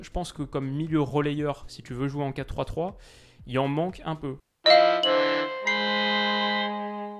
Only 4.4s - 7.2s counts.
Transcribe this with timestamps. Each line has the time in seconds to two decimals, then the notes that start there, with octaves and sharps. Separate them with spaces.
4.66 F3 E4 D#5 F5
5.03 D3 E3 C5 F#7
5.67 G#3 C5 B5 C7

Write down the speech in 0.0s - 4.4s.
Je pense que comme milieu relayeur, si tu veux jouer en 4-3-3, il en manque un peu.